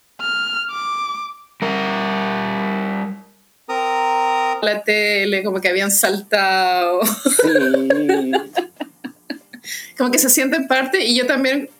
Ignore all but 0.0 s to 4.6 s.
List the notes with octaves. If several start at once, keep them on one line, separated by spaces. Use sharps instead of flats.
F6
D6
G3 A#4
C4 A#4 A#5 D#6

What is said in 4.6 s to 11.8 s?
la tele, como que habían saltado, Sí. como que se sienten parte y yo también,